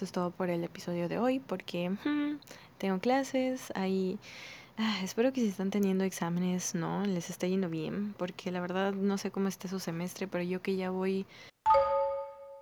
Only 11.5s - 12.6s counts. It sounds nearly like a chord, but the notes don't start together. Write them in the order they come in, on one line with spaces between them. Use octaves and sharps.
A5 D#6 C#5